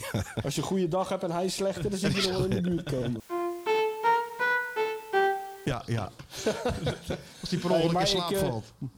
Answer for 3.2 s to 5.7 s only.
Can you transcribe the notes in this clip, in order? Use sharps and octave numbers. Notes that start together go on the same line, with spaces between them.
F4
A4
A#4
B4
A4
G4